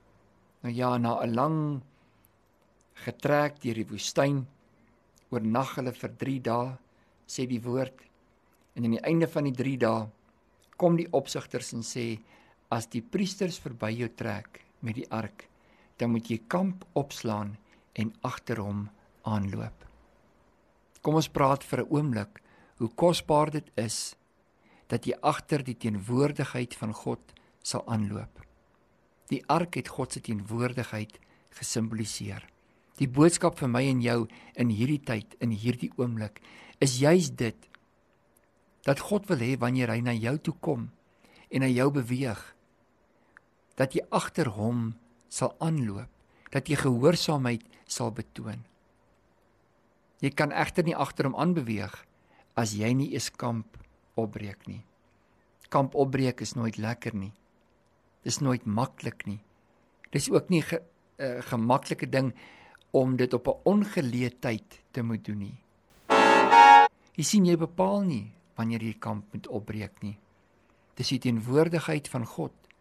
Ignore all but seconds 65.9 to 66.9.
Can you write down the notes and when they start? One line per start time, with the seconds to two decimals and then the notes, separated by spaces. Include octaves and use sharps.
66.10 C3 G3 G#3 C#4 E4 A4
66.50 C#4 A#4 F#5 G#5 A#5